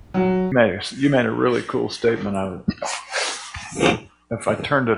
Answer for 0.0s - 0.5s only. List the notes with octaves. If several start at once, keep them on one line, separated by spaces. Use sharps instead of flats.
F#3